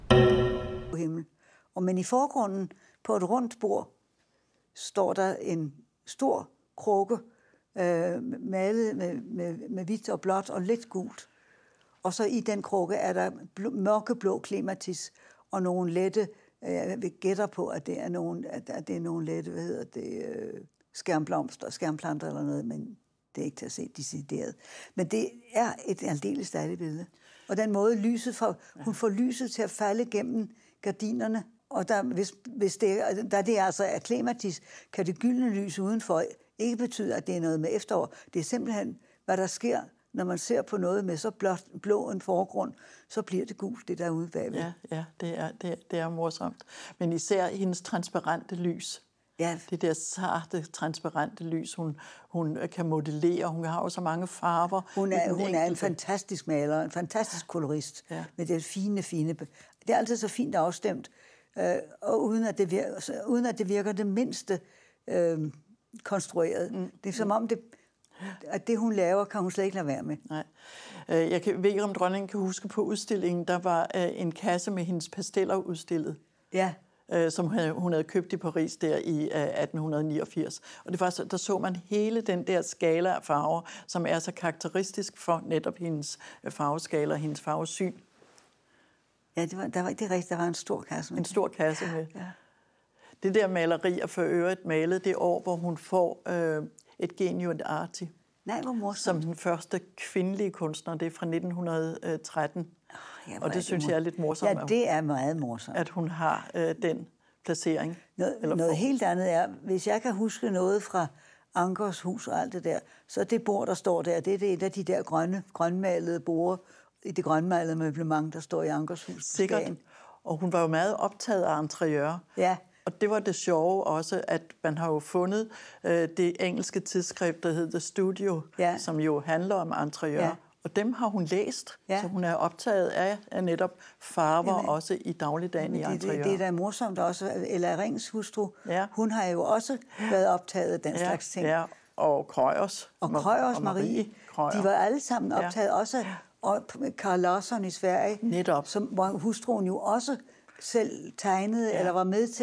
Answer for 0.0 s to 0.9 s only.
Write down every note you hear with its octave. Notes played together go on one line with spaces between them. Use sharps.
B2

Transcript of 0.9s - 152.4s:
himmel. Og men i forgrunden på et rundt bord står der en stor krukke øh, malet med, med, med hvidt og blåt og lidt gult. Og så i den krukke er der bl- mørkeblå klimatis og nogle lette, øh, jeg gætter på, at det er nogle, at det er nogle lette, hvad hedder det, øh, skærmblomster, skærmplanter eller noget, men det er ikke til at se decideret. Men det er et aldeles dejligt billede. Og den måde, lyset får, hun får lyset til at falde gennem gardinerne. Og der, hvis, hvis det, der det altså er klimatisk, kan det gyldne lys udenfor ikke betyde, at det er noget med efterår. Det er simpelthen, hvad der sker, når man ser på noget med så blå, blå en forgrund, så bliver det gult, det der ude bagved. Ja, ja det, er, det, er, det er morsomt. Men især hendes transparente lys, Ja. Det der sarte, transparente lys, hun, hun kan modellere. Hun har jo så mange farver. Hun er, hun er en fantastisk maler, en fantastisk kolorist, ja. med det fine, fine... Det er altid så fint afstemt, øh, og uden at, det virker, uden at det virker det mindste øh, konstrueret. Mm. Det er som om, det, at det, hun laver, kan hun slet ikke lade være med. Nej. Øh, jeg kan, ved ikke, om dronningen kan huske på udstillingen, der var øh, en kasse med hendes pasteller udstillet. Ja øh, som hun havde købt i Paris der i øh, 1889. Og det var så, der så man hele den der skala af farver, som er så karakteristisk for netop hendes farveskala og hendes farvesyn. Ja, det, var, der var, det er rigtigt. Der var en stor kasse med. En stor kasse med. Ja. Det der maleri er for øvrigt malet det år, hvor hun får øh, et genio arti. Nej, hvor morsomt. Som den første kvindelige kunstner. Det er fra 1913. Ja, og det synes jeg er lidt morsomt. Ja, det er meget morsomt. At hun har øh, den placering. Noget, eller noget helt andet er, hvis jeg kan huske noget fra Ankers hus og alt det der. Så det bord, der står der, det er et af de der grønne, grønmalede borde i det grønmalede møblement, der står i Ankers hus. Sikkert. Og hun var jo meget optaget af interiør. Ja. Og det var det sjove også, at man har jo fundet øh, det engelske tidsskrift, der hedder The Studio, ja. som jo handler om interiør. Ja. Og dem har hun læst, ja. så hun er optaget af, af netop farver Jamen, også i dagligdagen i interiør. Det, det er da morsomt også. Ella Rings hustru, ja. hun har jo også været optaget af den ja. slags ting. Ja, og Krøyers. Og Krøyers Marie. Marie Krøyer. De var alle sammen optaget ja. også. Og Karl Larsson i Sverige, Netop. som, hvor hustruen jo også selv tegnede, ja. eller var med til